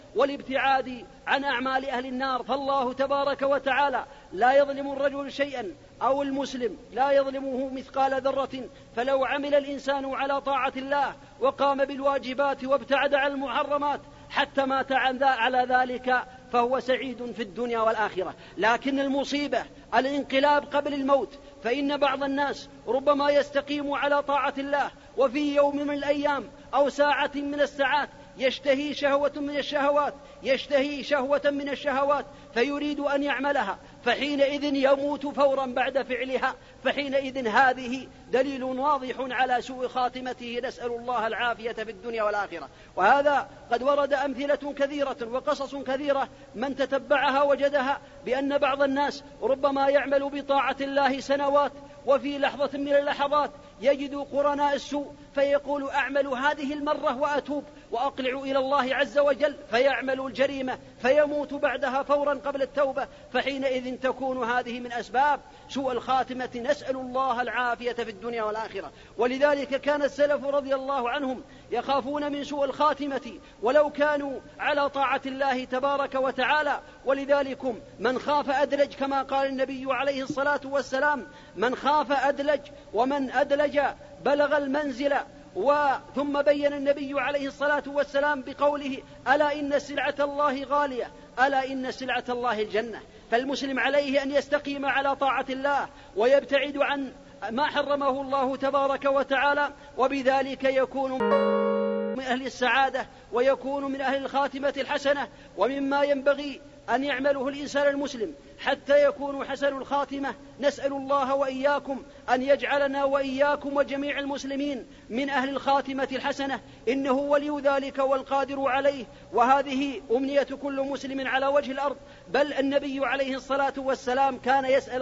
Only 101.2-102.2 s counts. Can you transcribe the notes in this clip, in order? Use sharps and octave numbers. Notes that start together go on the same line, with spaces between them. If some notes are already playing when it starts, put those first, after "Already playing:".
Already playing: G#3 A#4
C#5